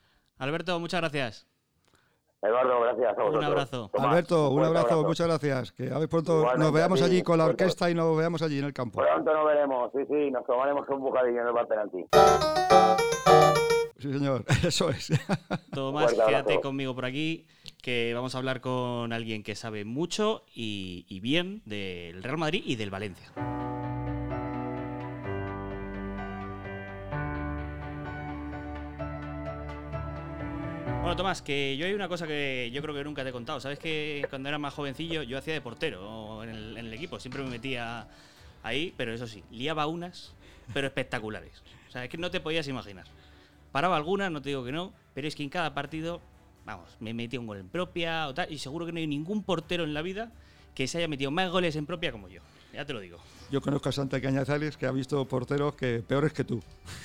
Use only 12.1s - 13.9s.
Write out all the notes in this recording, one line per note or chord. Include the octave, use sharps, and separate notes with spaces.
D2 D3 G3 D#5
C5
D#4
F#4
A2 F#3 G4
A#4
C5
F#2 D#3 F#3 D5
D5
A#4
A#4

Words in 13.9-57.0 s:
Sí, señor, eso es. Tomás, quédate conmigo por aquí, que vamos a hablar con alguien que sabe mucho y, y bien del Real Madrid y del Valencia. Bueno, Tomás, que yo hay una cosa que yo creo que nunca te he contado. Sabes que cuando era más jovencillo yo hacía de portero en el, equipo, siempre me metía ahí, pero eso sí, liaba unas pero espectaculares. O sea, es que no te podías imaginar. Paraba algunas, no te digo que no, pero es que en cada partido, vamos, me metía un gol en propia o tal, y seguro que no hay ningún portero en la vida que se haya metido más goles en propia como yo. Ya te lo digo. Yo conozco a Santa Cañazales que ha visto porteros que peores que tú,